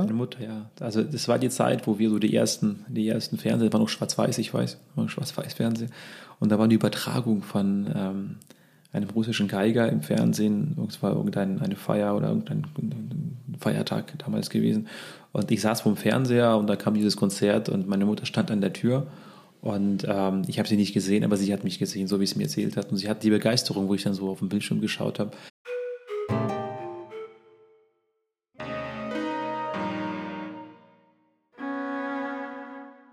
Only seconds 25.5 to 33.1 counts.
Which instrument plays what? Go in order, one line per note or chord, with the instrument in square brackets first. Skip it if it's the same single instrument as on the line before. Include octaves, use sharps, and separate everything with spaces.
[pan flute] B4
G#4
[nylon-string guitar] A#2 C#3 A3 [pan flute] G4
[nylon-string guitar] D#5 G5 A5
[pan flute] F4
A4
[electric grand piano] D#2 [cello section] C3 A3 C#4 [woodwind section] D#5
[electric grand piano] D#4 B4 [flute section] A#4 C#5 A#5
[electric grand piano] G2 F3 G3 [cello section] A#2 D#4
[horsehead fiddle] B3 C#4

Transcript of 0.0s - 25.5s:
Meine Mutter, ja. Also das war die Zeit, wo wir so die ersten, die ersten Fernseher, war noch schwarz-weiß, ich weiß, war schwarz-weiß-Fernsehen. Und da war die Übertragung von ähm, einem russischen Geiger im Fernsehen. Es war irgendeine Feier oder irgendein Feiertag damals gewesen. Und ich saß vorm Fernseher und da kam dieses Konzert und meine Mutter stand an der Tür Und ähm, ich habe sie nicht gesehen, aber sie hat mich gesehen, so wie es mir erzählt hat. Und sie hat die Begeisterung, wo ich dann so auf dem Bildschirm geschaut habe,